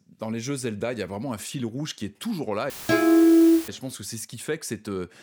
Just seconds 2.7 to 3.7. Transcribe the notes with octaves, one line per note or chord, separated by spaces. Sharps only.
E4 F4 G#4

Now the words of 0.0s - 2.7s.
Dans les jeux Zelda, il y a vraiment un fil rouge qui est toujours là,